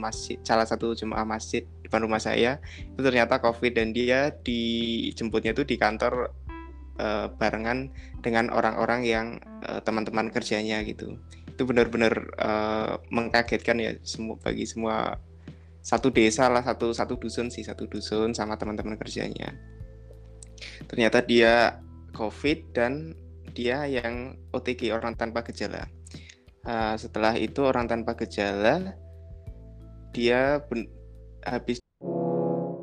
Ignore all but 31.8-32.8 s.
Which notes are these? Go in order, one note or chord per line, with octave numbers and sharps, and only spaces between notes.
E2 C#3 F3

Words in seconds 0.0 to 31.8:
masjid salah satu jemaah masjid depan rumah saya. Itu ternyata covid dan dia dijemputnya itu di kantor uh, barengan dengan orang-orang yang teman-teman uh, kerjanya gitu. Itu benar-benar uh, mengkagetkan ya semua bagi semua satu desa lah satu satu dusun sih satu dusun sama teman-teman kerjanya. Ternyata dia COVID dan dia yang OTG orang tanpa gejala. Uh, setelah itu orang tanpa gejala dia habis